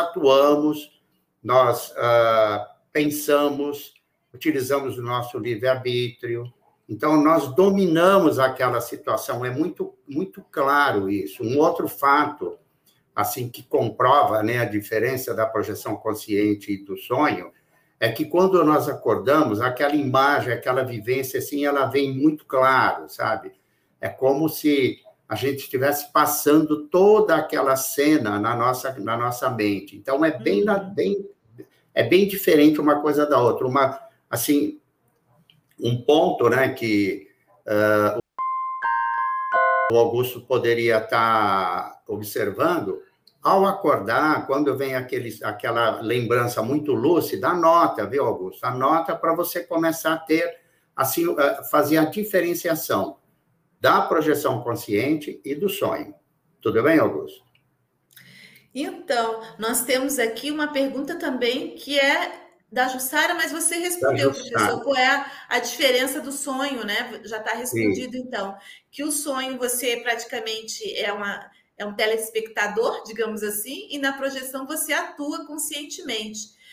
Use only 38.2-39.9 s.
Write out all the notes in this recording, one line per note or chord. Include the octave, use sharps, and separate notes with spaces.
C6
A#5 C6 G6 G#6
C6 G#6
C5 E5 F5 C6 F#6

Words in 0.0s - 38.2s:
atuamos, nós uh, pensamos, utilizamos o nosso livre-arbítrio. Então, nós dominamos aquela situação. É muito, muito claro isso. Um outro fato, assim, que comprova né, a diferença da projeção consciente e do sonho, é que quando nós acordamos, aquela imagem, aquela vivência, assim, ela vem muito claro, sabe? É como se a gente estivesse passando toda aquela cena na nossa, na nossa mente. Então, é bem, uhum. bem, é bem diferente uma coisa da outra. Uma, assim, um ponto, né, que uh,